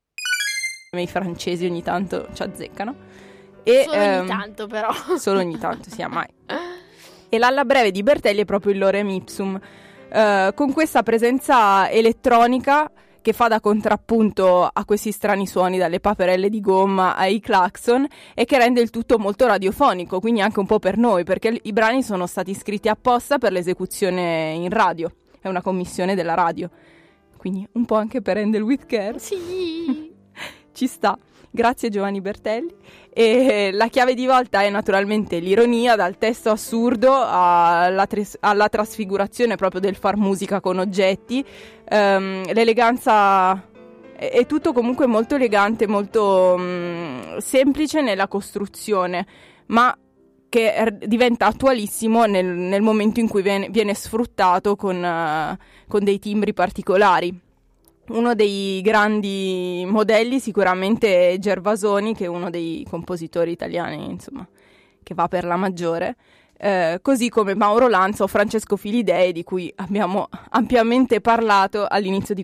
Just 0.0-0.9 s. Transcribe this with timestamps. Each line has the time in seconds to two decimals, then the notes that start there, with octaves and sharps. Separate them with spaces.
0.18 D#7
0.25 F#6
0.33 D7
0.40 G#6
0.47 C7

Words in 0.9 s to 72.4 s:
Me i francesi ogni tanto ci azzeccano. E, Solo ogni ehm, tanto, però. Solo ogni tanto, sia mai. E l'alla breve di Bertelli è proprio il Lorem Ipsum, eh, con questa presenza elettronica che fa da contrappunto a questi strani suoni dalle paperelle di gomma ai clacson e che rende il tutto molto radiofonico, quindi anche un po' per noi, perché i brani sono stati scritti apposta per l'esecuzione in radio, è una commissione della radio, quindi un po' anche per Handle with Care Sì. ci sta. Grazie Giovanni Bertelli. E la chiave di volta è naturalmente l'ironia, dal testo assurdo alla, tris- alla trasfigurazione proprio del far musica con oggetti. Ehm, l'eleganza è, tutto comunque molto elegante, molto mm, semplice nella costruzione, ma che er- diventa attualissimo nel, nel momento in cui viene, viene sfruttato con, eh, con dei timbri particolari. Uno dei grandi modelli sicuramente è Gervasoni, che è uno dei compositori italiani, insomma, che va per la maggiore. eh, così come Mauro Lanza o Francesco Filidei, di cui abbiamo ampiamente parlato all'inizio di